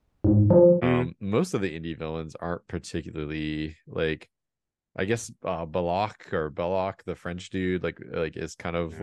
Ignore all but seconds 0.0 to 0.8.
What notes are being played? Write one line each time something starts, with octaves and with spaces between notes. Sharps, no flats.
G#2
F3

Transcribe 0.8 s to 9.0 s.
Um, most of the Indy villains aren't particularly like I guess uh Balak or Belloc, the French dude, like like is kind of yeah.